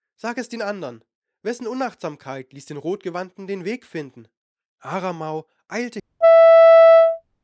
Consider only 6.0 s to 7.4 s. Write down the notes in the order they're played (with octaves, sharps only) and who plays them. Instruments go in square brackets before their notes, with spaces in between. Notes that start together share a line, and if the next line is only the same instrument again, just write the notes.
[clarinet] E5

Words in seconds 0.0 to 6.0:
sag es den anderen. Wessen Unachtsamkeit ließ den Rotgewandten den Weg finden? Aramau eilte